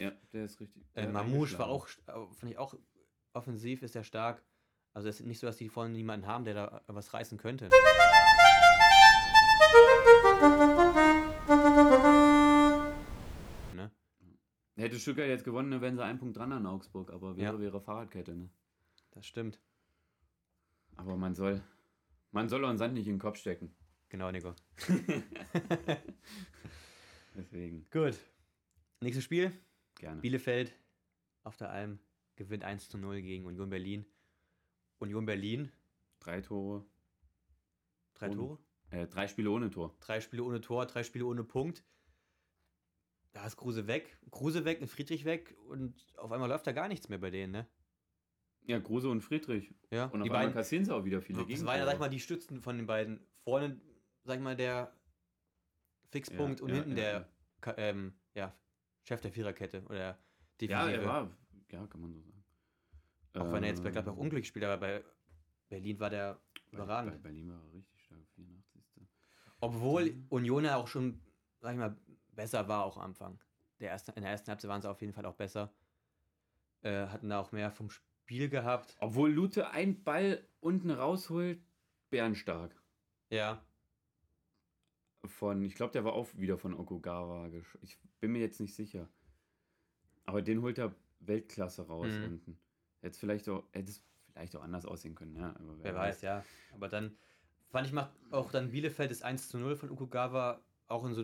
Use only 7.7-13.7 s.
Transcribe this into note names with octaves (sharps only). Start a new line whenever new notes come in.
C5
D#5
F5
A5
A5
F5
G5
F5
A5
G5
A5
A5
A5
D#5
A#4
C5
A#4
G4
D4
D4
F4
D#4
D4
D4
D4
C4
D4